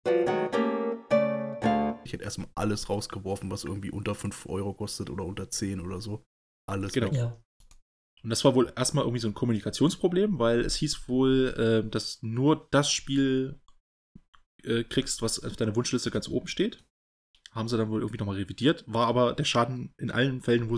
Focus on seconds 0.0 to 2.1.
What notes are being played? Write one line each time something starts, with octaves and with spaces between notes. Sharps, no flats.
F3 G3 F#4 B4 C5
D#3 F#3 G#3 A3 F#4
A3 A#3 C#4 G4 A#4
C#3 A3 D5
D2 D3 A3 G#4 F5